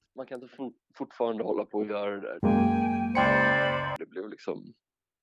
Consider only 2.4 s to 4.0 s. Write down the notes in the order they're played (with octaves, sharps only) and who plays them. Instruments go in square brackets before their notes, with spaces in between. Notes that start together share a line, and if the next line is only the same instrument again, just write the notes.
[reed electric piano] F#2 G#3 A#3 [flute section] G5 G#5
[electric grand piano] C#2 G5 C#7 [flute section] C5 D5 B5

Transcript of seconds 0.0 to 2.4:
Man kan inte for, fortfarande hålla på och göra det där.